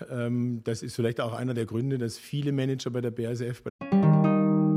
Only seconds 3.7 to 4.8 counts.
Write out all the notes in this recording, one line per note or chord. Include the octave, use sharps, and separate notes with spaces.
C#4
G3
D#3
G3
D#4